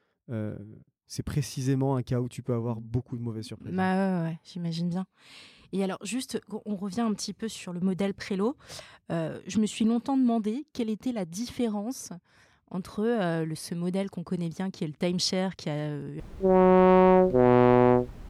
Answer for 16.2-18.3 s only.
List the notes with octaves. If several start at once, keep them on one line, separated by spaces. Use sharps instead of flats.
F#3
B2